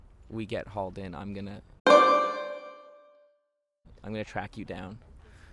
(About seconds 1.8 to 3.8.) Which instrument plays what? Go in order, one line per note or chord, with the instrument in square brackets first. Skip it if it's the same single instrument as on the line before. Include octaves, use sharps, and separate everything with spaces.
[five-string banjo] C5 D5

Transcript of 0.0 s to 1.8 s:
we get hauled in, I'm gonna